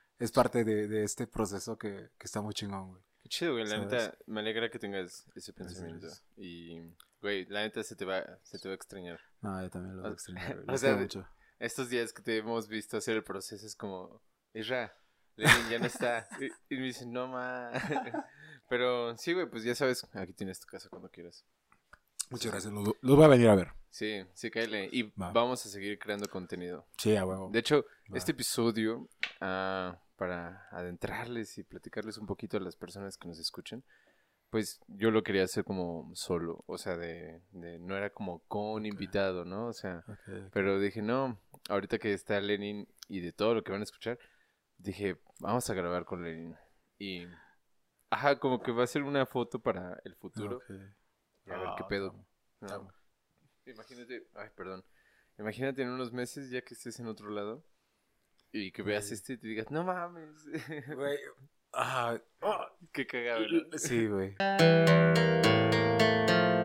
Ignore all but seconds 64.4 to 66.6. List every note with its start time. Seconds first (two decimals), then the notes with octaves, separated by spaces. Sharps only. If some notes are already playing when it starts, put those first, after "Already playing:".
Already playing: G3
64.59 E3
64.87 E2
65.16 A#3
65.43 A2
65.72 A#3
65.99 A3
66.28 F3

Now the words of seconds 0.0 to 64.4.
es parte de, este proceso que, está muy chingón, güey. Qué chido, güey, la neta, me alegra que tengas ese pensamiento, y, güey, la neta se te va, se te va a extrañar. No, yo también lo voy a extrañar, güey, o sea, mucho. estos días que te hemos visto hacer el proceso es como, Isra, Lenin ya no está. Y, me dicen, no, ma. Pero sí, güey, pues ya sabes, aquí tienes tu casa cuando quieras. Muchas gracias, los, voy a venir a ver. Sí, sí, cállate. Y vamos a seguir creando contenido. Sí, a huevo. De hecho, este episodio, uh, para adentrarles y platicarles un poquito a las personas que nos escuchen, pues yo lo quería hacer como solo, o sea, de, de no era como con invitado, ¿no? O sea, pero dije, no, ahorita que está Lenin y de todo lo que van a escuchar, dije, vamos a grabar con Lenin. Y, ajá, como que va a ser una foto para el futuro. a ver qué ah, pedo. Imagínate, ay, perdón. Imagínate en unos meses ya que estés en otro lado y que veas este y te digas, no mames. Güey, ah, qué cagado, Sí, güey.